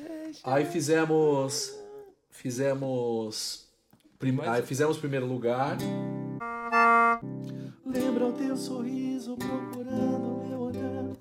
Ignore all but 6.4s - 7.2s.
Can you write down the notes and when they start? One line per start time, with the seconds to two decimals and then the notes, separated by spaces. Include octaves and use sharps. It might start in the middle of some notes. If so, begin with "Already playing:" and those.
Already playing: A#3
6.71 A#3 A5